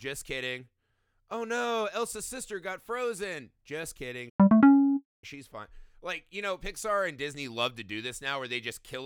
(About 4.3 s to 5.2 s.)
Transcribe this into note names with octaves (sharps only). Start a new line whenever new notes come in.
G3
A3
C#4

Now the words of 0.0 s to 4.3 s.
Just kidding. Oh no, Elsa's sister got frozen. Just kidding.